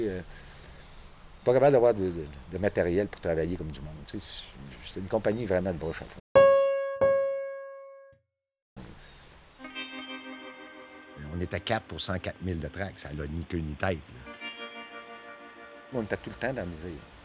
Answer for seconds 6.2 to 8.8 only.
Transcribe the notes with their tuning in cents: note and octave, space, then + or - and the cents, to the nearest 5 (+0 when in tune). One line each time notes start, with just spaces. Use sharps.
C#5 -20
C#5 -25